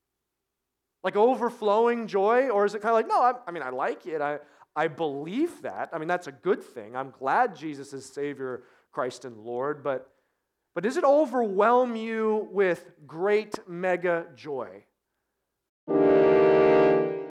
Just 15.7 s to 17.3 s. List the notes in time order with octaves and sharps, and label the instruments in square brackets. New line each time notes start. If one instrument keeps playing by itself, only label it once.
[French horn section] D3 E3 A#3 D4 D#4 G4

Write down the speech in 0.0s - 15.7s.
Like overflowing joy? Or is it kind of like, no, I, I mean, I like it. I, I believe that. I mean, that's a good thing. I'm glad Jesus is Savior, Christ, and Lord. But, but does it overwhelm you with great mega joy?